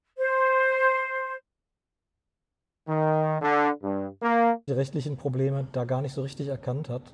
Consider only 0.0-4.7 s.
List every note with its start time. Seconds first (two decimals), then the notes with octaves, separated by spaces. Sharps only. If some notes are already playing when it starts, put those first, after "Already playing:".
0.18 C5
2.87 D#3
3.42 D3
3.82 G2
4.22 A#3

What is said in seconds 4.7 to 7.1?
die rechtlichen Probleme da gar nicht so richtig erkannt hat.